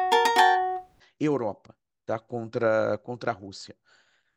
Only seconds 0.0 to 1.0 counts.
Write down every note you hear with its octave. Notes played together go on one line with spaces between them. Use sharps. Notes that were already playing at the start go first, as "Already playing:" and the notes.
Already playing: F#4
A#4 A5
A#5
F#4 G5 A5